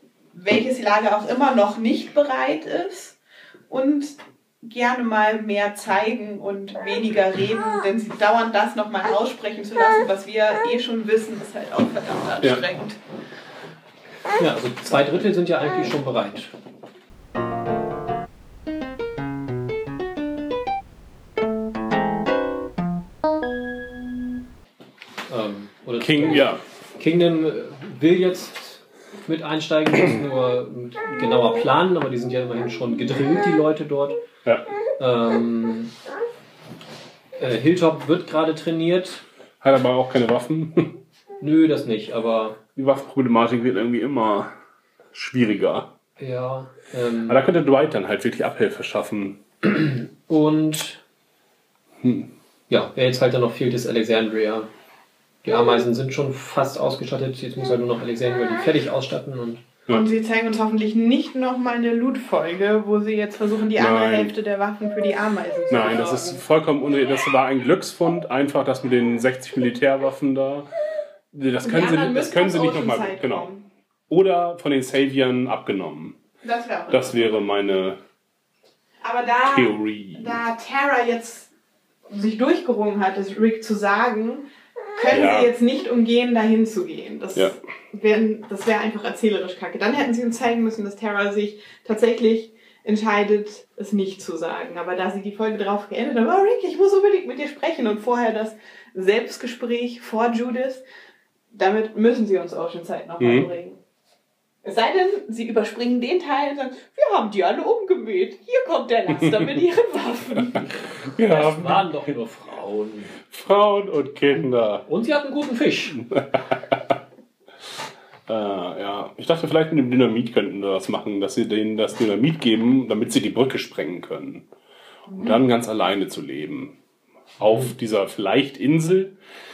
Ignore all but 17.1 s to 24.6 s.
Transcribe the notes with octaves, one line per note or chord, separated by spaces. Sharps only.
A#2 F#3 C#4 D#5
A#3
D#3 F3 A3
D3
D3 F#3 A#3
D#4
C4
A#4
C#3
B2
A4
C#3
F#4
D4
D4
B4
G5
A3 A4
A2
E3 G#3 A3 C4 A#5
C#4 D#4 F#4 B4 C5
F3
D#4
B3 G#6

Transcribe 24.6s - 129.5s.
Ähm, oder King, ja. Kingdom äh, will jetzt mit einsteigen, muss nur genauer planen, aber die sind ja immerhin schon gedrillt, die Leute dort. ja. Ähm, äh, Hilltop wird gerade trainiert. Hat aber auch keine Waffen. Nö, das nicht, aber Die Waffenproblematik wird irgendwie immer schwieriger. ja. Ähm, Aber da könnte Dwight dann halt wirklich Abhilfe schaffen. Und ja, wer jetzt halt dann noch fehlt, ist Alexandria. Die Ameisen sind schon fast ausgestattet. Jetzt muss halt nur noch Alexandria die fertig ausstatten und Und sie zeigen uns hoffentlich nicht nochmal eine Loot-Folge, wo sie jetzt versuchen, die andere Nein. Hälfte der Waffen für die Ameisen zu Nein, das ist vollkommen unre Das war ein Glücksfund, einfach das mit den 60 Militärwaffen da. Das können, sie, das können sie nicht nochmal. Genau. Oder von den Saviern abgenommen. Das wäre auch Das wäre meine Aber da, Theorie. da Tara jetzt sich durchgerungen hat, das Rick zu sagen, können Ja. sie jetzt nicht umgehen, dahin zu gehen. Das Ja. wäre wär einfach erzählerisch kacke. Dann hätten sie uns zeigen müssen, dass Tara sich tatsächlich entscheidet, es nicht zu sagen. Aber da sie die Folge drauf geendet hat, oh Rick, ich muss unbedingt mit dir sprechen und vorher das Selbstgespräch vor Judith, damit müssen sie uns Oceanside noch Mhm. beibringen. Es sei denn, sie überspringen den Teil und sagen, wir haben die alle umgemäht. Hier kommt der Laster mit ihren Waffen. Wir das haben waren doch nur Frauen. Frauen und Kinder. Und sie hatten guten Fisch. Äh, ja, ich dachte, vielleicht mit dem Dynamit könnten wir das machen, dass sie denen das Dynamit geben, damit sie die Brücke sprengen können. Und dann ganz alleine zu leben. Auf dieser vielleicht Insel.